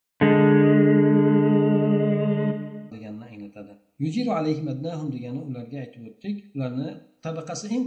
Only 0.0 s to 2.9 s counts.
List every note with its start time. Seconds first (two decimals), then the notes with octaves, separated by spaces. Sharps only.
0.21 D3 G#3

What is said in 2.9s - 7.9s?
deganini anglatadi. Yujiru alayhim degani ularga aytib o'tdik. Ularni tabaqasi eng